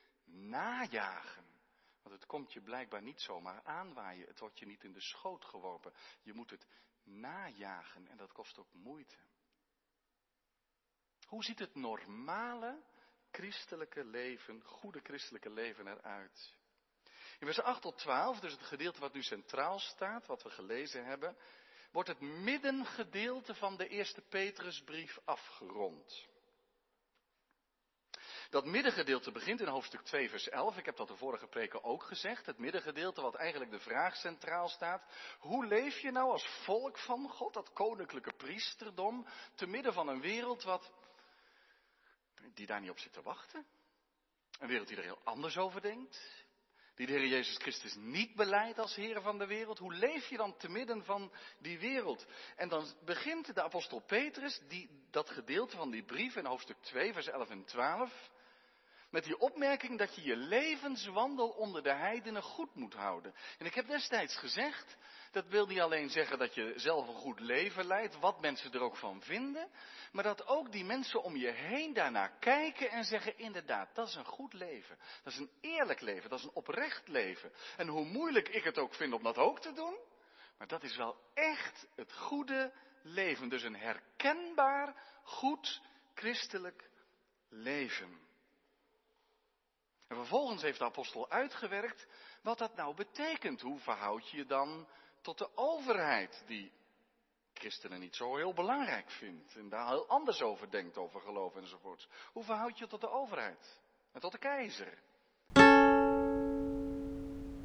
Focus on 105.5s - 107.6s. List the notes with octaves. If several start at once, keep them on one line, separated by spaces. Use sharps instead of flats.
C#4 A4